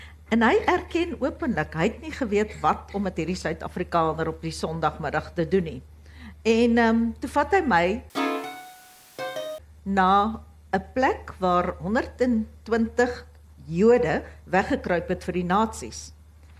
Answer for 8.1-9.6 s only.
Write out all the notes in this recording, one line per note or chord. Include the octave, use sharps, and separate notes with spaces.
B3 C#4 D#4 F4 G#4 A4
F#5
C5 F#5
D#5